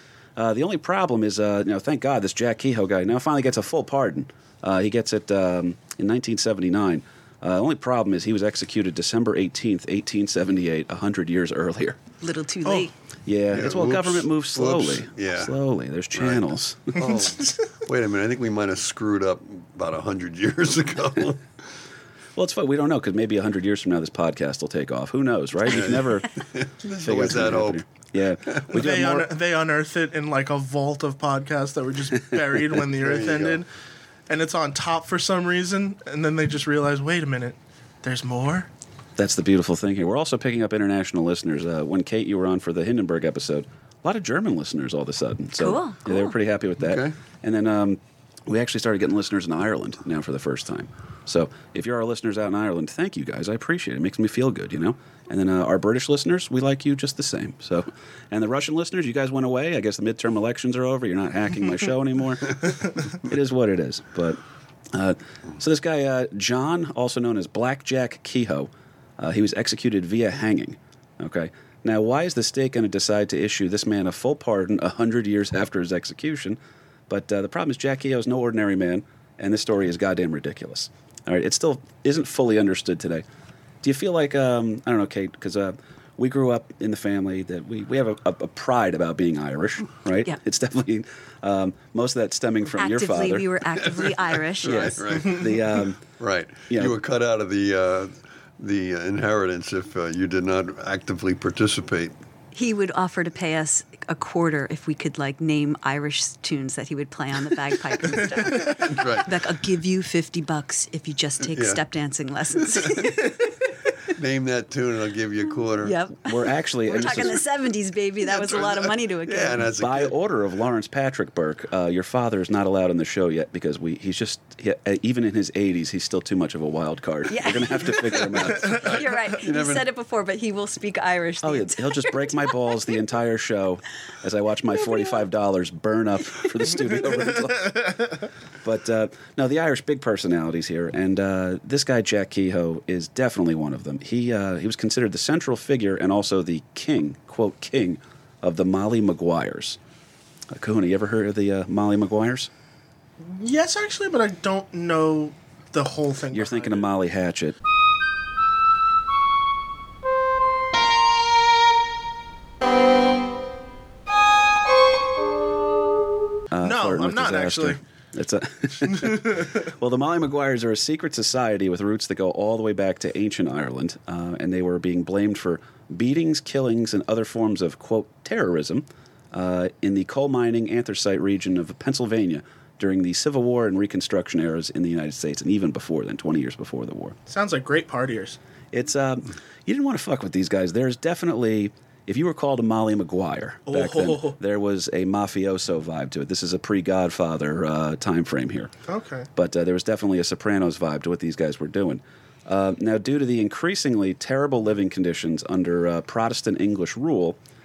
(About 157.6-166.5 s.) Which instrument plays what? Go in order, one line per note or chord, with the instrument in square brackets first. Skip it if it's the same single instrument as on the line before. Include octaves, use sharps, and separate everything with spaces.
[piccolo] D#6
G6
E6
C#6
[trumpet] C5
C6
[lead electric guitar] A#4
[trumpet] A#5
[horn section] G2 B3 C4
[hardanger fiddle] G#5 D#6
C5 C#6
[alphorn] D4 [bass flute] G#4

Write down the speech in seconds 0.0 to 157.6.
Uh, the only problem is, uh, you know, thank God this Jack Kehoe guy now finally gets a full pardon. Uh, he gets it um, in 1979. Uh, the only problem is he was executed December 18th, 1878, 100 years earlier. Little too Oh. late. Yeah, Yeah, it's well, whoops, government moves slowly. whoops, yeah. Slowly. There's channels. Oh, wait a minute. I think we might have screwed up about a hundred years ago. well, it's fun. We don't know because maybe 100 years from now this podcast will take off. Who knows, right? You can never figure always out that what's gonna happen here. Yeah. We do They, have more. un- they unearth it in like a vault of podcasts that were just buried when the earth ended. go. Ended. And it's on top for some reason. And then they just realize, wait a minute, there's more? That's the beautiful thing here. We're also picking up international listeners. Uh, when Kate, you were on for the Hindenburg episode, a lot of German listeners all of a sudden. So Cool, yeah, they were pretty happy with that. Okay. And then um, we actually started getting listeners in Ireland now for the first time. So if you're our listeners out in Ireland, thank you guys. I appreciate it. It makes me feel good, you know. And then uh, our British listeners, we like you just the same. So, and the Russian listeners, you guys went away. I guess the midterm elections are over. You're not hacking my show anymore. it is what it is. But uh, so this guy uh, John, also known as Blackjack Kehoe, uh, he was executed via hanging. Okay. Now, why is the state going to decide to issue this man a full pardon a hundred years after his execution? But uh, the problem is Jack Kehoe's no ordinary man, and this story is goddamn ridiculous. All right, it still isn't fully understood today. Do you feel like um, I don't know, Kate? Because uh, we grew up in the family that we, we have a, a, a pride about being Irish, right? Yeah. It's definitely um, most of that stemming from your actively, father. we were actively Irish. right, yes. right, the um, right. Yeah. You were cut out of the uh, the uh, inheritance if uh, you did not actively participate. He would offer to pay us a quarter if we could like name Irish tunes that he would play on the bagpipe and stuff. Right. Like, I'll give you fifty bucks if you just take Yeah. step dancing lessons. Name that tune and I'll give you a quarter. yep. we're actually We're and this talking the seventies, baby. That was a lot of money to a kid. Yeah, and as a by kid, order of Lawrence Patrick Burke. Uh, your father is not allowed on the show yet because we he's just he, uh, even in his 80s he's still too much of a wild card. Yeah. We're gonna have to figure him out. You're right. You, never- said it before, but he will speak Irish. Oh yeah, he'll just break my balls the entire show as I watch my forty-five dollars burn up for the studio rental. But uh, no, the Irish big personalities here, and uh, this guy Jack Kehoe is definitely one of them. He uh, he was considered the central figure and also the king, quote king, of the Molly Maguires. Uh, Kahuna, you ever heard of the uh, Molly Maguires? Yes, actually, but I don't know the whole thing. You're thinking of. Molly Hatchet.